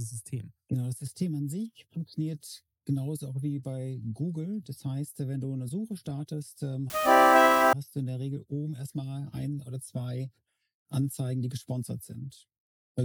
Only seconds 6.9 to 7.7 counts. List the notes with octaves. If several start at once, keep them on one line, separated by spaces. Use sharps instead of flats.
D#5
C4 E4 G4 D5
E5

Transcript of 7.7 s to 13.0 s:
hast du in der Regel oben erstmal ein oder zwei Anzeigen, die gesponsert sind. Bei